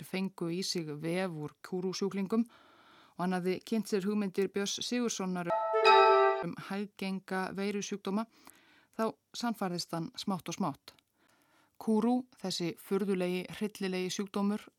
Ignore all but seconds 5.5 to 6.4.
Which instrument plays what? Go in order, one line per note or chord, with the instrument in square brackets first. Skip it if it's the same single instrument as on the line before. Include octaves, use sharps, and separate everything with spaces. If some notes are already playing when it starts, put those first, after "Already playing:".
Already playing: [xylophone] E5 A5 E6
[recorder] A4
[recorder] G4 [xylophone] E5 A5 E6 G6
[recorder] G4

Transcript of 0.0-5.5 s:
þeir fengu í sig vef úr kúrusjúklingum og hann hafði kynnt sér hugmyndir Björns Sigurssonar